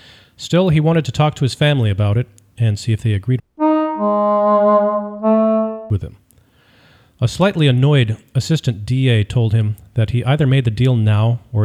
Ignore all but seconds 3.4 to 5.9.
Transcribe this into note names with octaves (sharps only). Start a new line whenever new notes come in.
D#4
G#3
A3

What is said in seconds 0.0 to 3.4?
Still, he wanted to talk to his family about it and see if they agreed